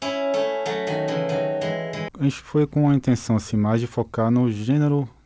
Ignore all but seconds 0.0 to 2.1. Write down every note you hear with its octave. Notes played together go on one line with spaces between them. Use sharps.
C#4 E4
A3 C#4
F#3 A3
D#3 F#3
C#3 E3
D#3 F#3
E3 G#3
E3 G#3